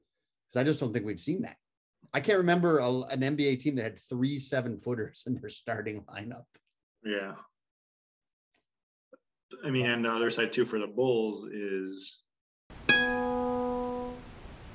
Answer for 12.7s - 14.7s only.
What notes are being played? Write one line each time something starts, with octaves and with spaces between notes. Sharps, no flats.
B3 G#5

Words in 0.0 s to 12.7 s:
because I just don't think we've seen that. I can't remember a, an NBA team that had three seven footers in their starting lineup. Yeah. I mean, and the other side too for the Bulls is